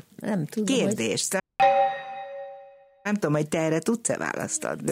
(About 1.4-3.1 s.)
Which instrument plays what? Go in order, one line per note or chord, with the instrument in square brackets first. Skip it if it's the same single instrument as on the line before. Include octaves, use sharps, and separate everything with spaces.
[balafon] C#5 G5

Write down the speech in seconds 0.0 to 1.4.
Nem tudom. Kérdés, hogy...